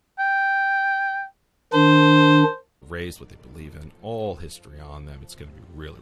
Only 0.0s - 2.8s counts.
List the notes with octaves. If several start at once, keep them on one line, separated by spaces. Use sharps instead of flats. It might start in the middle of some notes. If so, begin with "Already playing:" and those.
G5
D#3 D4 C5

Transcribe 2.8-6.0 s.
race, what they believe in, all history on them. It's going to be really,